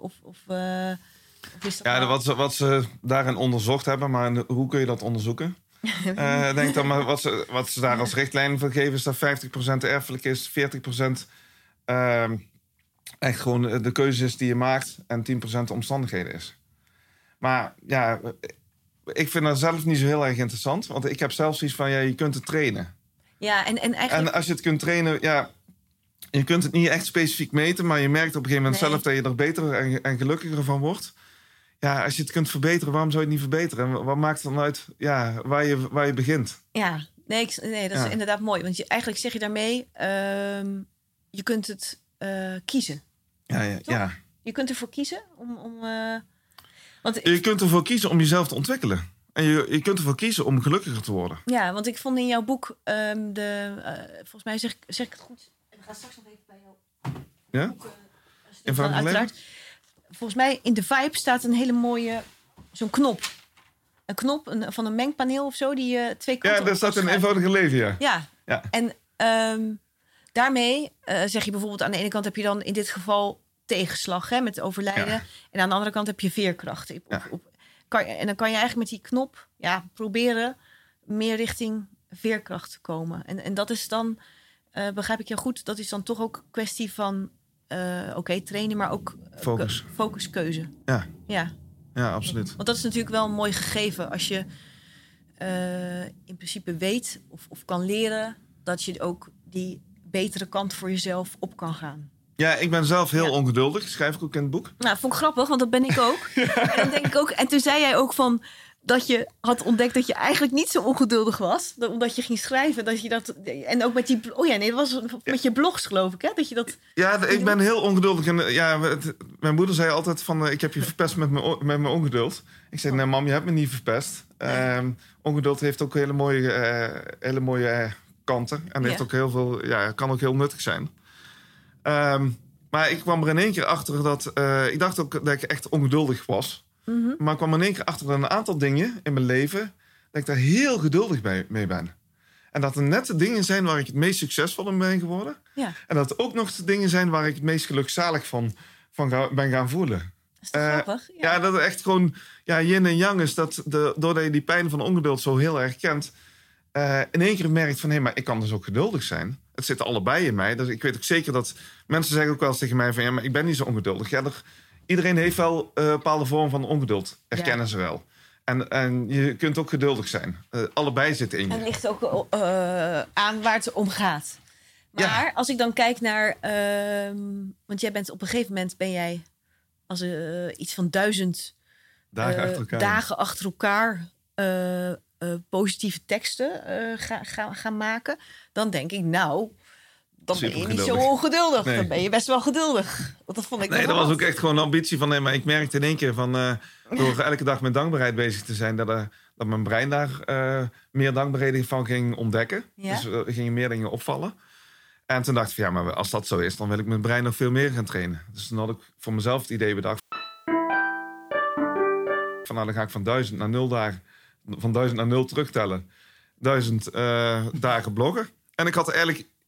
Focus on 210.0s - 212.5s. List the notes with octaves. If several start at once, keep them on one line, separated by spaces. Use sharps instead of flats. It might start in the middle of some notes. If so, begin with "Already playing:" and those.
E6
E4
G5
D5
D4
G4
D5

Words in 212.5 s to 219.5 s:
van nou, dan ga ik van duizend naar nul dagen... van duizend naar nul terugtellen. Duizend eh, dagen bloggen. En ik had eigenlijk